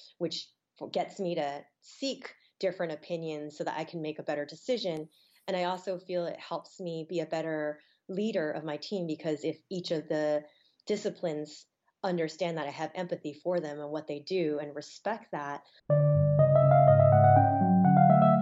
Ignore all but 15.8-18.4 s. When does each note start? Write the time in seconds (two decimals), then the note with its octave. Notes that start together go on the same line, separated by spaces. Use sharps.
15.89 D3 D5
16.15 G2
16.38 C#3 D#5
16.55 E5
16.63 C#3
16.71 F5
16.88 G#2 D#5
17.00 E5
17.12 G#2 F#5
17.24 F#5
17.36 C#4 G5
17.61 F#3
17.84 D3 F#5
17.97 F5
18.09 A3 E5
18.22 E5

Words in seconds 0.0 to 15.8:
which gets me to seek different opinions so that I can make a better decision. And I also feel it helps me be a better leader of my team because if each of the disciplines understand that I have empathy for them and what they do and respect that,